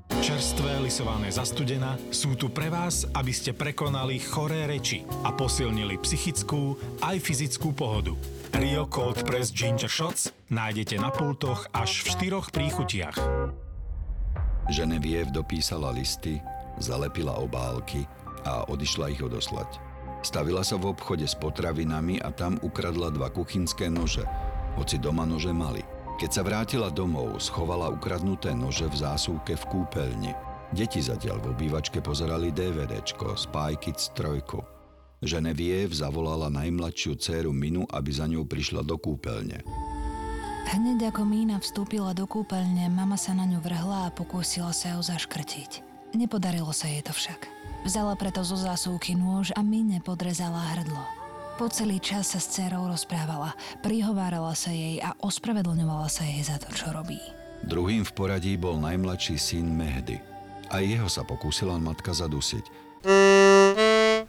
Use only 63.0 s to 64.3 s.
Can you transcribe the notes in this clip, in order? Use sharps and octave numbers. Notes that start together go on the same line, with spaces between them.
G3
A3